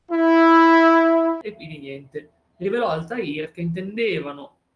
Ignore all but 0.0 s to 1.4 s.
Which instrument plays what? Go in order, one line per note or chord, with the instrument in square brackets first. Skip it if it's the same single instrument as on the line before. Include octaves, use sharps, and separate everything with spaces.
[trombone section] E4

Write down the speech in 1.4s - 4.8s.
e quindi niente. Rivelò Altair che intendevano